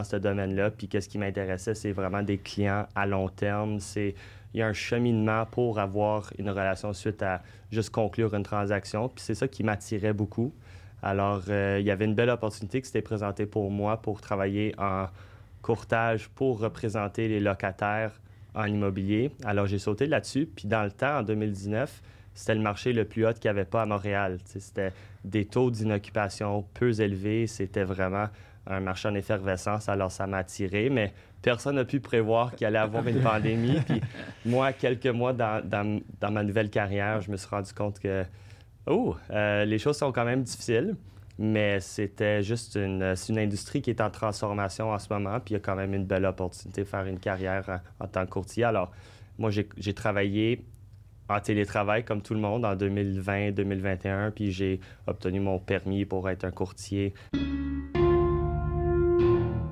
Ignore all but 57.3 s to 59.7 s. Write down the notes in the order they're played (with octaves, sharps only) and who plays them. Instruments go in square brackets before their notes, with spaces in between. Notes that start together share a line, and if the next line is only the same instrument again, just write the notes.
[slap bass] D2 C#4
[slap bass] G#1 D2 [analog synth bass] F4
[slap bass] D#1 D#2 A2